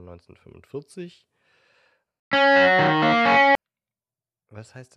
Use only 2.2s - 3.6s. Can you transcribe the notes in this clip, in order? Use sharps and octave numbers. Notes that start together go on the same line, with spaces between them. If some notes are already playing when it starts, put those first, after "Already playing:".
C#4
F#3
D#3
A#3
C#4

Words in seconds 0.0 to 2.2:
1945.